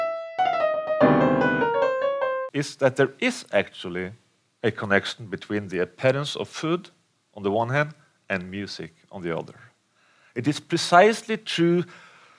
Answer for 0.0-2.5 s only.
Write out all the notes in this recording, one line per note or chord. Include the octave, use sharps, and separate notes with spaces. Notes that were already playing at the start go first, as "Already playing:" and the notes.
Already playing: E5
F#5
F5
E5
D#5
D#5
D#5
D2 C3 D#3 G3 B3 D5
C5
B4
A#4
C#5
C5
C#5
C5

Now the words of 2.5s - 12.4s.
is that there is actually a connection between the appearance of food on the one hand and music on the other. It is precisely through